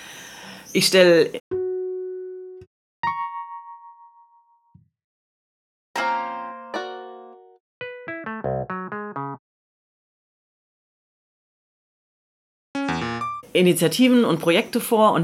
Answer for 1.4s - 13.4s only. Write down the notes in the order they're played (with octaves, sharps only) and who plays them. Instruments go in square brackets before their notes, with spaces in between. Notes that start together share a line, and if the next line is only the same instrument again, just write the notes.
[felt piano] F#4
[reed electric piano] A#5 C#6
[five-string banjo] F3 C4 C#4 [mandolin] A#3 C5 A#5
[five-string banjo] F#4 A#4 D5
[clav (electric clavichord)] B4
E4
A3
C2
F#3
G#3
C#3
[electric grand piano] C#4
E2
A#2
D6